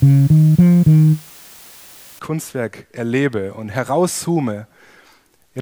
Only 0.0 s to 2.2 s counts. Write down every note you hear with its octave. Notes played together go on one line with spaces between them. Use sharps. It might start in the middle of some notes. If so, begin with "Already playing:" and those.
C#3
D#3
F3
D#3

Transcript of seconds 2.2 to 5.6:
Kunstwerk erlebe und herauszoome, ja,